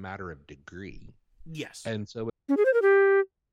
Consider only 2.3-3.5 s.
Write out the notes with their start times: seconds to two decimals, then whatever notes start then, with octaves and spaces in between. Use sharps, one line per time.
2.49 C#4
2.57 G#4
2.65 C5
2.74 A#4
2.82 G4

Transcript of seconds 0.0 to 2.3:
matter of degree, yes. And so